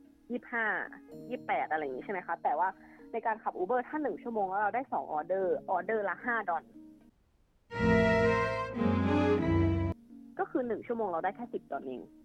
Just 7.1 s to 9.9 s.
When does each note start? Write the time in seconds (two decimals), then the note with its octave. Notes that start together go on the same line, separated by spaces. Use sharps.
7.75 A1 F2 A2 A#4 E5
8.24 C5
8.76 F#2 F#3 G#3 A#3 C4
9.08 D4 G#4
9.42 C#2 F#2 D#3 E4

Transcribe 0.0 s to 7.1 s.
ยี่ห้ายี่แปดอะไรอย่างนี้ใช่ไหมคะ แต่ว่า ในการขับ Uber ถ้าหนึ่งชั่วโมงแล้วเราได้สองออเดอร์ออเดอร์ละห้าดอล